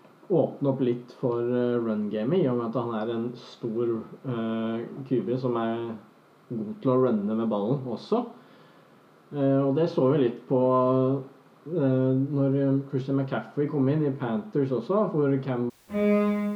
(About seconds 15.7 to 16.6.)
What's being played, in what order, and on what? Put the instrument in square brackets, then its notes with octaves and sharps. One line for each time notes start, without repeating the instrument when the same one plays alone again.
[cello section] G#3